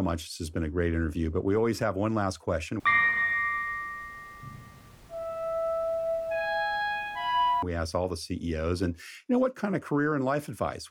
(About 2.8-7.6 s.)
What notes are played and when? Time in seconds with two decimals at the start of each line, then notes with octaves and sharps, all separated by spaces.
2.86 D6 A#6 C7
5.12 E5
6.31 G#5
7.16 F5 B5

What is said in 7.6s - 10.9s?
We ask all the CEOs, and you know, what kind of career and life advice